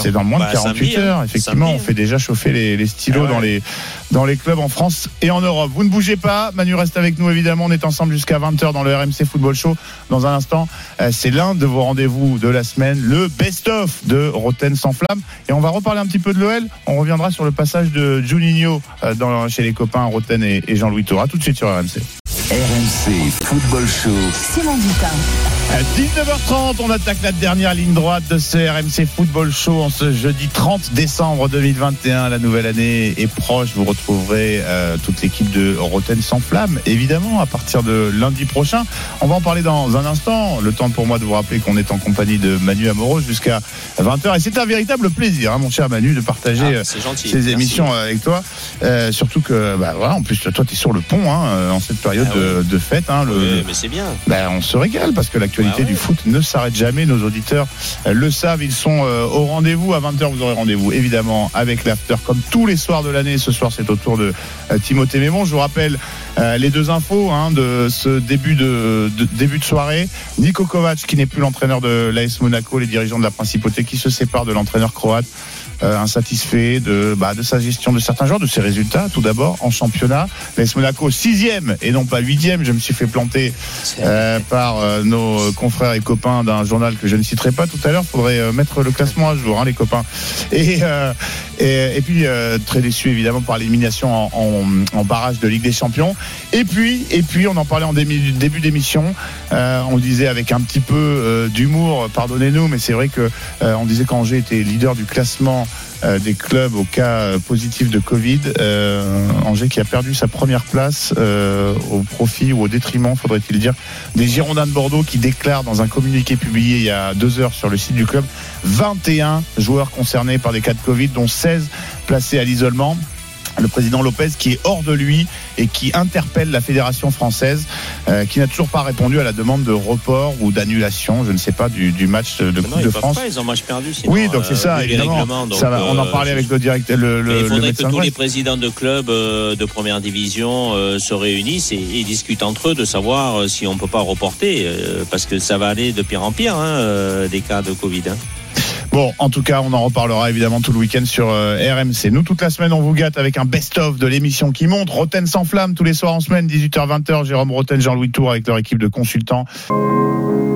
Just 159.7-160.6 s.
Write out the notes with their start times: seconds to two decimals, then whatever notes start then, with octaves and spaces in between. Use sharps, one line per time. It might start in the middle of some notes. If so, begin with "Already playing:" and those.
Already playing: E2 C#3 G#3 C5 C#5 D#5 C6
159.89 E2 C6
160.28 C#3 G#3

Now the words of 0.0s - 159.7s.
C'est dans moins Bah, de 48 samedi, hein. heures. Effectivement, Samedi, on fait déjà chauffer les, les stylos Ah ouais. dans les dans les clubs en France et en Europe. Vous ne bougez pas. Manu reste avec nous évidemment. On est ensemble jusqu'à 20h dans le RMC Football Show. Dans un instant, c'est l'un de vos rendez-vous de la semaine, le best-of de Roten sans flamme. Et on va reparler un petit peu de l'OL. On reviendra sur le passage de Juninho dans, chez les copains Roten et, et Jean-Louis Toura. Tout de suite sur RMC. RMC Football Show. Simon Dutin. À 19h30, on attaque la dernière ligne droite de ce RMC Football Show en ce jeudi 30 décembre 2021. La nouvelle année est proche. Vous retrouverez euh, toute l'équipe de Roten sans flamme, évidemment, à partir de lundi prochain. On va en parler dans un instant. Le temps pour moi de vous rappeler qu'on est en compagnie de Manu Amoros jusqu'à 20h. Et c'est un véritable plaisir, hein, mon cher Manu, de partager Ah, euh, gentil. ces Merci. émissions avec toi. Euh, surtout que, bah, voilà, en plus, toi, tu es sur le pont hein, euh, en cette période Ah de, de fête. Hein, le, mais c'est bien. ben, on se régale parce que l'actualité Ah ouais. du foot ne s'arrête jamais. Nos auditeurs euh, le savent. Ils sont euh, au rendez-vous. À 20h, vous aurez rendez-vous évidemment avec l'after comme tous les soirs de l'année. Ce soir, c'est au tour de euh, Timothée Mémon. Je vous rappelle les deux infos hein, de ce début de, de- début de soirée. Nico Kovac, qui n'est plus l'entraîneur de l'AS Monaco, les dirigeants de la principauté qui se séparent de l'entraîneur croate. Euh, insatisfait de, bah, de sa gestion de certains joueurs, de ses résultats, tout d'abord en championnat. L'AS Monaco sixième et non pas huitième. Je me suis fait planter euh, par euh, nos confrères et copains d'un journal que je ne citerai pas tout à l'heure. Faudrait euh, mettre le classement à jour, hein, les copains. Et, euh, et, et puis euh, très déçu évidemment par l'élimination en, en- en barrage de Ligue des Champions. Et puis, et puis, on en parlait en début, début d'émission. Euh, on le disait avec un petit peu euh, d'humour. Pardonnez-nous, mais c'est vrai que euh, on disait qu'Angers était leader du classement euh, des clubs au cas euh, positif de Covid. Euh, Angers qui a perdu sa première place au profit ou au détriment, faudrait-il dire, des Girondins de Bordeaux qui déclarent dans un communiqué publié il y a deux heures sur le site du club 21 joueurs concernés par des cas de Covid, dont 16 placés à l'isolement le président Lopez qui est hors de lui et qui interpelle la fédération française euh, qui n'a toujours pas répondu à la demande de report ou d'annulation, je ne sais pas, du, du match de Coupe de France. pas, ils ont match perdu. sinon, Oui, donc c'est euh, ça, évidemment. Ça va, on en euh, parlait avec le directeur, le, le, il le faudrait que tous les présidents de clubs euh, de première division euh, se réunissent et, et discutent entre eux de savoir si on peut pas reporter, euh, parce que ça va aller de pire en pire, hein, euh, des cas de Covid. hein. Bon, en tout cas, on en reparlera évidemment tout le week-end sur euh, RMC. Nous, toute la semaine, on vous gâte avec un best-of de l'émission qui monte. Roten sans flamme tous les soirs en semaine, 18h-20h. Jérôme Roten, Jean-Louis Tour avec leur équipe de consultants.